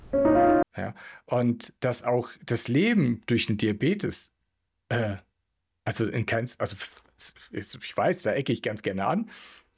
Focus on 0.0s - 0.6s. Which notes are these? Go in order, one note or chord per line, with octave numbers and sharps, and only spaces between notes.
C#4
D#4
F4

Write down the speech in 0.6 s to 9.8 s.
Ja? Und dass auch das Leben durch einen Diabetes, äh, also in keins, also ich weiß, da ecke ich ganz gerne an,